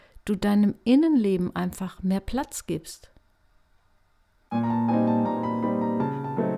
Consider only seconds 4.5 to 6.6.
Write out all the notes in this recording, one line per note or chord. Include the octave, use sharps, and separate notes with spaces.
A#2 G#5
A#5
A5
G3 C4 D#4 G#5
A5
A#2 A#5
B5
G3 C4 D#4 B5
A#5
C#3 A5
A5
F#3 A3 C4 D#4